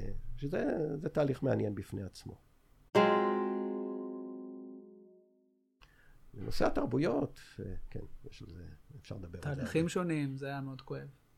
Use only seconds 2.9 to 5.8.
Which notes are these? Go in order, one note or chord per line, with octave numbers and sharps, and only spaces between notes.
F#3 G#3 C4 F4